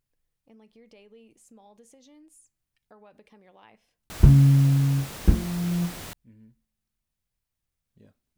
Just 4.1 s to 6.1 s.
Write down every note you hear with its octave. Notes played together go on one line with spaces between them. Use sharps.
C#3
F3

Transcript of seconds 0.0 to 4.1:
And like your daily small decisions are what become your life.